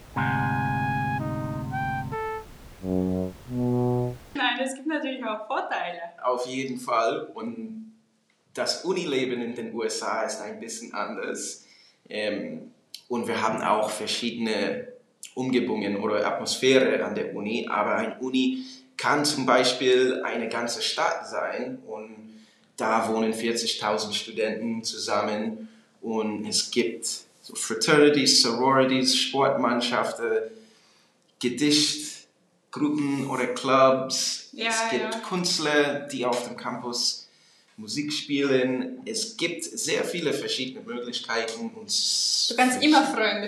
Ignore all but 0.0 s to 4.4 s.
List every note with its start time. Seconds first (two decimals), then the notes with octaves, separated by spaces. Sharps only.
0.16 D2 G#2 C3 G#5
1.20 D#4
1.72 G5
2.12 A4
2.83 F#2
3.49 B2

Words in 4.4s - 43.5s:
Nein, es gibt natürlich auch Vorteile. Auf jeden Fall. Und das Unileben in den USA ist ein bisschen anders. Ähm, und wir haben auch verschiedene Umgebungen oder Atmosphäre an der Uni. Aber ein Uni kann zum Beispiel eine ganze Stadt sein und da wohnen 40.000 Studenten zusammen und es gibt so Fraternities, Sororities, Sportmannschaften, Gedichtgruppen oder Clubs. Ja, es gibt ja. Künstler, die auf dem Campus Musik spielen. Es gibt sehr viele verschiedene Möglichkeiten. Und Du kannst immer Freunde